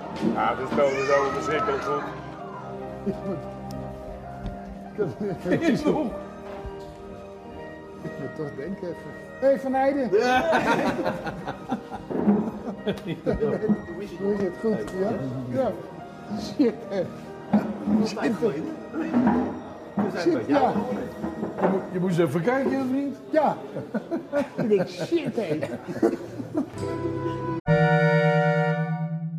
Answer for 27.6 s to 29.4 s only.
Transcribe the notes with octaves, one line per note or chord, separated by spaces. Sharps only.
D#3 E3 A#4 D5 F#5 A#5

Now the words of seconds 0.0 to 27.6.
Ja, dit speelde zo verschrikkelijk goed. Ik moet toch denken even. Hé hey, Van Heijden. Hoe is het? Goed, ja? Ja. Shit, hè. Shit, Shit, ja. Je, moet- je moest even kijken, vriend. Ja. Ik denk, shit, hé.